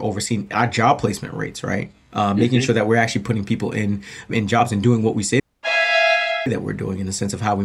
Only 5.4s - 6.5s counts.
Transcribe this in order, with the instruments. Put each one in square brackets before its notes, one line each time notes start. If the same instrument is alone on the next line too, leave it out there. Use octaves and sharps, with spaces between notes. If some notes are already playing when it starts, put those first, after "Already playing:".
[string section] E5 [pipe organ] F5 G#5